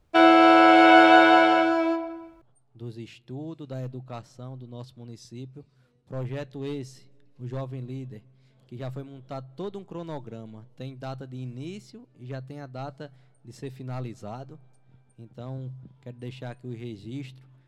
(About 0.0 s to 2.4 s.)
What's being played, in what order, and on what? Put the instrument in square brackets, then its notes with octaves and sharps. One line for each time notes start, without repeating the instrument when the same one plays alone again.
[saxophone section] A2 C5 F#5 [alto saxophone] E4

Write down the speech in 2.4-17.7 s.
dos estudos, da educação do nosso município Projeto esse, o Jovem Líder, que já foi montado todo um cronograma. Tem data de início e já tem a data de ser finalizado. Então, quero deixar aqui o registro